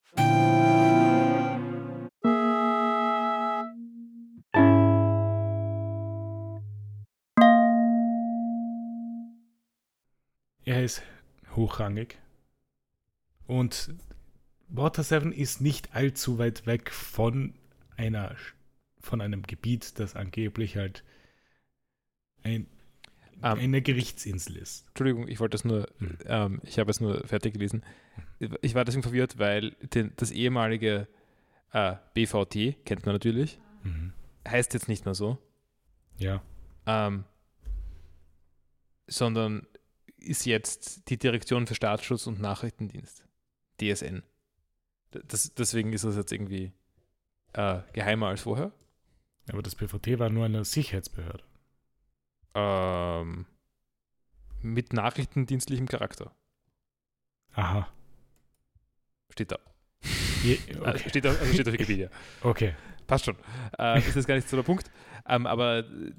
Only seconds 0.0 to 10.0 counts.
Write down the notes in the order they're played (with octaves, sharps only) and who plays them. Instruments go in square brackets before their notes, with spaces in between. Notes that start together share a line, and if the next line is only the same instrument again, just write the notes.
[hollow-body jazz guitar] A#2 D3 [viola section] F3 B3 C#4 [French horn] E4 [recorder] G5
[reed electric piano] A#3 [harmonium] G#4 [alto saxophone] E5
[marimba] G#2 [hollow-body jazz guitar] C#4 E4 A5
[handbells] A#3 F5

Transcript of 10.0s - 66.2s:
Er ist hochrangig. Und Water 7 ist nicht allzu weit weg von einer von einem Gebiet, das angeblich halt ein, Ähm. eine Gerichtsinsel ist. Entschuldigung, ich wollte das nur, Hm. ähm, ich habe es nur fertig gelesen. Ich war deswegen verwirrt, weil den, das ehemalige äh, BVT, kennt man natürlich, Mhm. heißt jetzt nicht mehr so, Ja. ähm, sondern ist jetzt die Direktion für Staatsschutz und Nachrichtendienst, DSN. Das, deswegen ist das jetzt irgendwie äh, geheimer als vorher. Aber das BVT war nur eine Sicherheitsbehörde. Ähm, mit nachrichtendienstlichem Charakter. Aha. Steht da. Je, okay. Steht, auf, also steht auf Wikipedia. okay. Passt schon. Äh, ist jetzt gar nicht so der Punkt. Ähm, aber